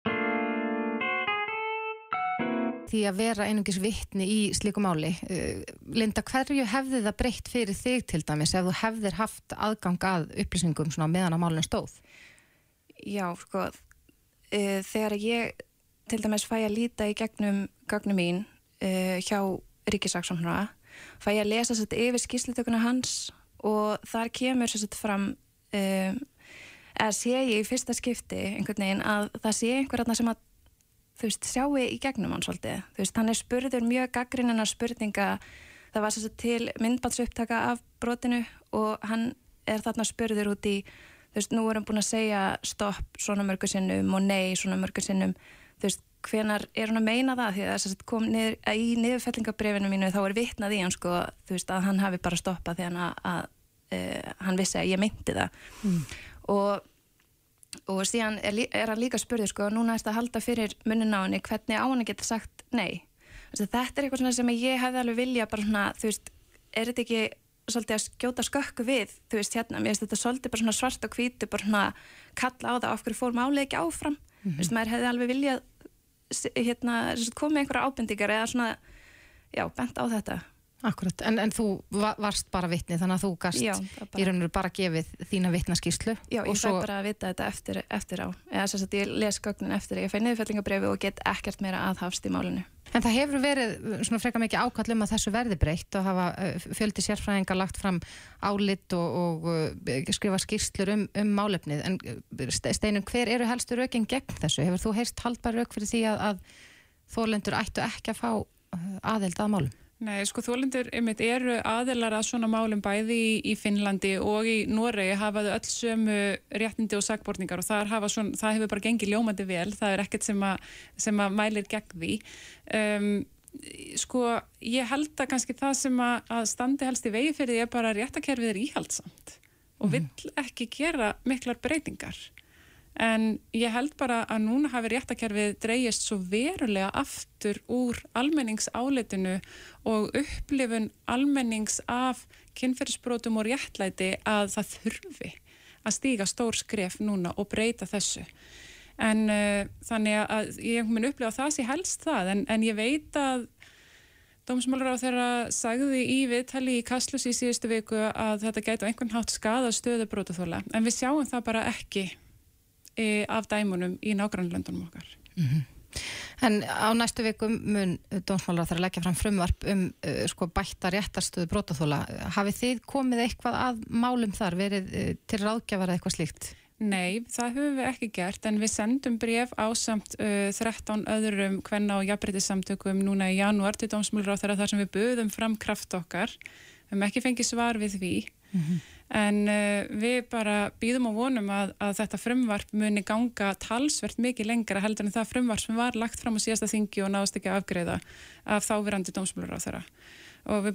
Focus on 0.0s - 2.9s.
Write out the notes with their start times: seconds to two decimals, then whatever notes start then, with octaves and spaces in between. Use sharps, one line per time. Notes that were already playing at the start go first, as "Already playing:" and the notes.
0.06 A3 A#3 D4 F4
1.01 F#4 C5
1.27 G#4
1.48 A4
2.13 F#5 E6
2.39 A#3 C4 E4 F#4 B4